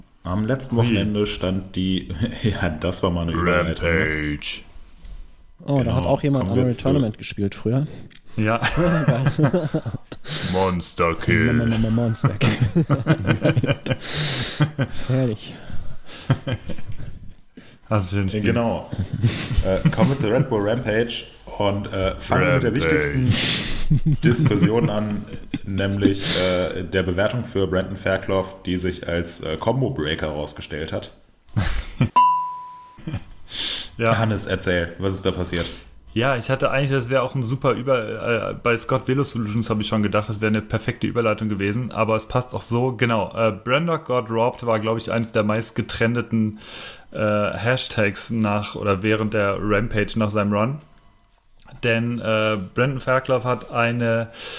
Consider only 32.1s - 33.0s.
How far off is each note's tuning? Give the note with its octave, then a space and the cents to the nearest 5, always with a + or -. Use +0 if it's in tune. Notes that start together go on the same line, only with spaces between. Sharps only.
B5 +10